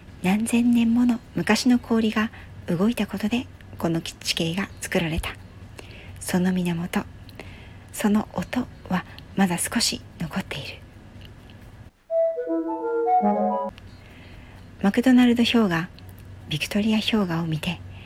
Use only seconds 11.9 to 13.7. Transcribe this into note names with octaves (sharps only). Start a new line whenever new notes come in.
E5
B4
E4
A5
A#4
F#5
G#3
C#5
B5